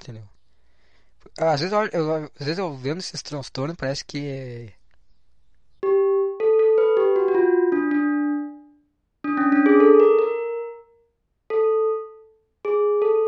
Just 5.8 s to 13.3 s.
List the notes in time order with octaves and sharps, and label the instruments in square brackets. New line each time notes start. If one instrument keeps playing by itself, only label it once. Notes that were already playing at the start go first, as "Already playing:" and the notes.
[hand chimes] G4
A4
A4
B4
G4
F#4
F#4
F4
D4
D4
D4
C#4
D4
G#4
A4
A#4
A#4
A4
G#4
A4